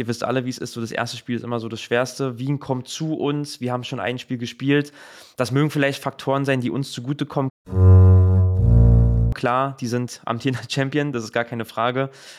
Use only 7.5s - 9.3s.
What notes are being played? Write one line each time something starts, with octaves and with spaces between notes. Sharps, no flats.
F#2
A#1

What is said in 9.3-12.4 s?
Klar, die sind amtierender Champion, das ist gar keine Frage.